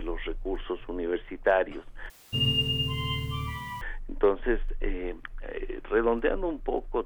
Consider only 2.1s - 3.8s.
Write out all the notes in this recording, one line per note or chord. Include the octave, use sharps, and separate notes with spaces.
D1 C3 A3 F7
C6
D6
B5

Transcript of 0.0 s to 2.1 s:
los recursos universitarios.